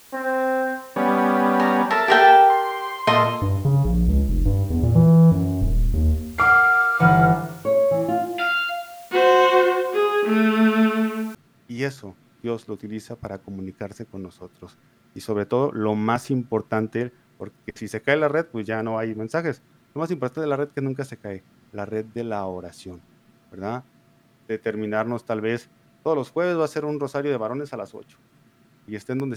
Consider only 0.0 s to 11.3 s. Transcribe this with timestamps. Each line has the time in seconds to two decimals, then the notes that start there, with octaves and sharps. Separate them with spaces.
0.14 C4
0.96 G3 B3 C#4
1.60 A#5
1.91 A4 A#4 E5 A5
2.08 G4 A#4 G5
2.50 C6
3.07 A#2 A4 D#5 C6
3.42 G2
3.65 C#3
3.85 A#1
4.08 C#2
4.28 F1
4.45 G2
4.70 E2
4.83 A#2
4.95 E3
5.32 F#2
5.61 D#1
5.93 D#2
6.38 A#3 F#4 D6 F6 C7
6.99 G1 E3 B4 F#5 G#5
7.65 C#5
7.91 E3
8.08 F4
8.39 F5
9.11 F#4 C5
9.93 G#4
10.26 A3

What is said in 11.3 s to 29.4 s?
y eso Dios lo utiliza para comunicarse con nosotros. Y sobre todo, lo más importante, porque si se cae la red, pues ya no hay mensajes. Lo más importante de la red que nunca se cae, la red de la oración, ¿verdad? Determinarnos tal vez, todos los jueves va a ser un rosario de varones a las 8. Y estén donde